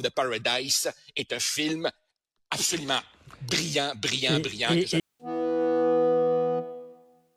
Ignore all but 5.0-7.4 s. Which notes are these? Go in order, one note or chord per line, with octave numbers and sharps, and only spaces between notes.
E3 B3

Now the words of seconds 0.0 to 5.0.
of the Paradise est un film absolument brillant, brillant, Et- brillant. Et